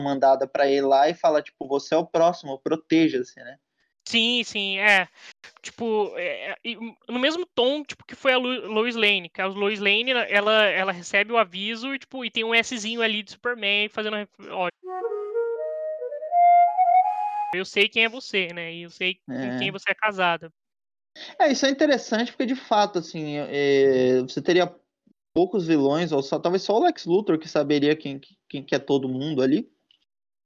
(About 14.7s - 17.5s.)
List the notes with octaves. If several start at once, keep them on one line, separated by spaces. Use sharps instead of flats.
F#4
A#4
G#4
A#4
D#5
B4
D5
D#5
F5
G#5
F#5
F5
F#5
G#5